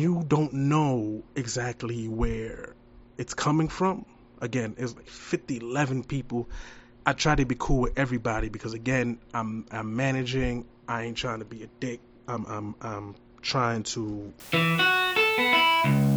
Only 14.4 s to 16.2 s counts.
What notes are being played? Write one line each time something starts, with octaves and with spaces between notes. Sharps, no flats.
E3
F#4
A4
B3
E4
C#2